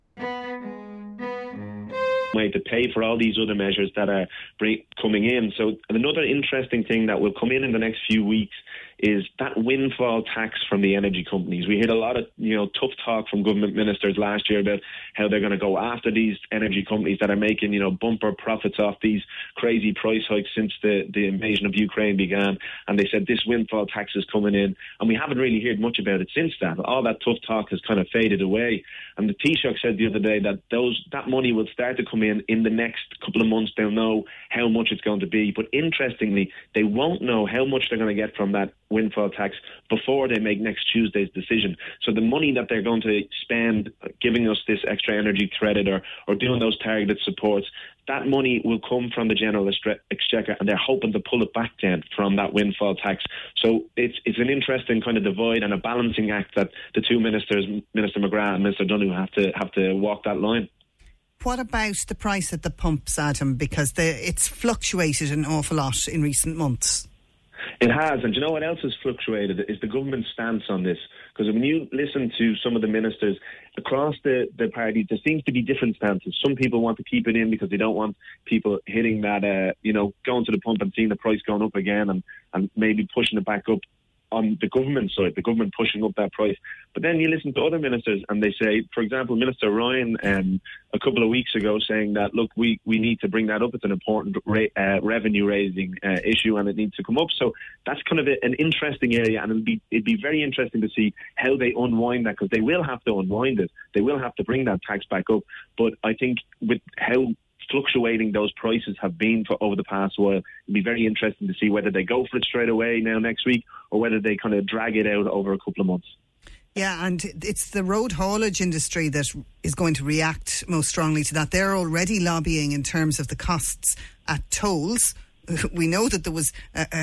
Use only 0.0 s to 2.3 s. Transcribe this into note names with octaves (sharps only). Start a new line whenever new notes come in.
B3
G#3
B3
G#2
C5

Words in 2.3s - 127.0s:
way to pay for all these other measures that are coming in. So another interesting thing that will come in in the next few weeks is that windfall tax from the energy companies. We heard a lot of you know tough talk from government ministers last year about how they're going to go after these energy companies that are making you know bumper profits off these crazy price hikes since the the invasion of Ukraine began. And they said this windfall tax is coming in, and we haven't really heard much about it since that. All that tough talk has kind of faded away. And the Taoiseach said the other day that those that money will start to come in in the next couple of months. They'll know how much it's going to be, but interestingly, they won't know how much they're going to get from that windfall tax before they make next Tuesday's decision. So the money that they're going to spend giving us this extra energy credit or, or doing those targeted supports, that money will come from the general exchequer and they're hoping to pull it back then from that windfall tax. So it's it's an interesting kind of divide and a balancing act that the two ministers, Minister McGrath and Minister Donohoe, have to have to walk that line. What about the price at the pumps, Adam? Because the, it's fluctuated an awful lot in recent months. It has, and you know what else has fluctuated is the government's stance on this. Because when you listen to some of the ministers across the, the party, there seems to be different stances. Some people want to keep it in because they don't want people hitting that, uh, you know, going to the pump and seeing the price going up again and, and maybe pushing it back up on the government side, the government pushing up that price. But then you listen to other ministers and they say, for example, Minister Ryan um, a couple of weeks ago saying that, look, we, we need to bring that up. It's an important ra- uh, revenue raising uh, issue and it needs to come up. So that's kind of a, an interesting area and it'd be, it'd be very interesting to see how they unwind that because they will have to unwind it. They will have to bring that tax back up. But I think with how fluctuating those prices have been for over the past while. It'll be very interesting to see whether they go for it straight away now next week or whether they kind of drag it out over a couple of months. Yeah, and it's the road haulage industry that is going to react most strongly to that. They're already lobbying in terms of the costs at tolls. We know that there was a,